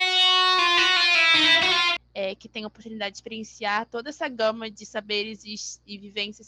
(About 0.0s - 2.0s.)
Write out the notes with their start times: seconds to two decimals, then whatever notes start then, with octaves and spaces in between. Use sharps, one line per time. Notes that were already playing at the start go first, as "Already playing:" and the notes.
Already playing: F#4
0.59 F4
0.77 F#4
0.96 F4
1.15 E4
1.34 D#4
1.43 E4
1.62 F#4
1.71 F4